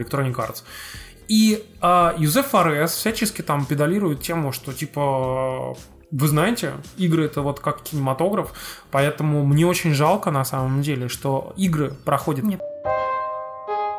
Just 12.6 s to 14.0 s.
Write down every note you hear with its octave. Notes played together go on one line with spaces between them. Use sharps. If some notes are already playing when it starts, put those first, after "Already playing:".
Already playing: D5
C5 D#5 G5
G#4